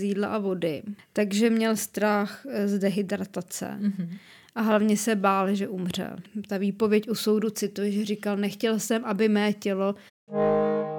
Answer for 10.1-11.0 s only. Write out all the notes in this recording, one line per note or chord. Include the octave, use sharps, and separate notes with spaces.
D#3 G#3